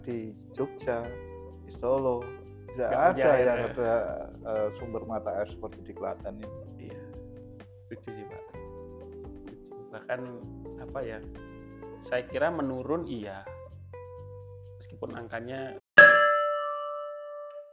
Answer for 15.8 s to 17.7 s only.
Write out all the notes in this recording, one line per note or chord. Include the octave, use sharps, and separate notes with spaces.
D5 E6 G#6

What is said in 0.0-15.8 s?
di Jogja di Solo tidak ada air, yang ya. ada eh, sumber mata air seperti di Klaten ini Iya, setuju sih Pak. Bahkan apa ya? Saya kira menurun iya. Meskipun angkanya